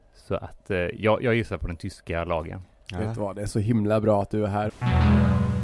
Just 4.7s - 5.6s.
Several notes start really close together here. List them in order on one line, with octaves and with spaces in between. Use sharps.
B2 F#3 E2 G2 G#3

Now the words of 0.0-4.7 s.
så att jag, jag gissar på den tyska lagen. Vet du vad, det är så himla bra att du är här.